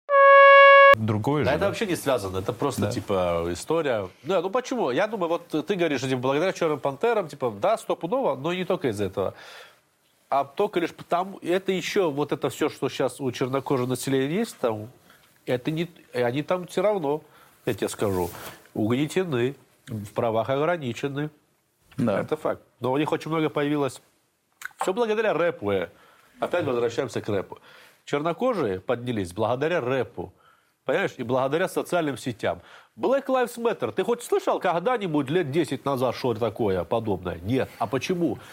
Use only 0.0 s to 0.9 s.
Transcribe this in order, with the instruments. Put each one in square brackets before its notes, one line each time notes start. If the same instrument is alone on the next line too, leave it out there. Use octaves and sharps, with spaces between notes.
[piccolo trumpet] C#5